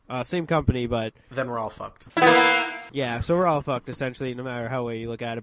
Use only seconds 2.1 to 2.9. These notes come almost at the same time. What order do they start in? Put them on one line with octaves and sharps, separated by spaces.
E4 B3 A#3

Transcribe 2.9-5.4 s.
yeah, so we're all fucked essentially, no matter how way you look at it.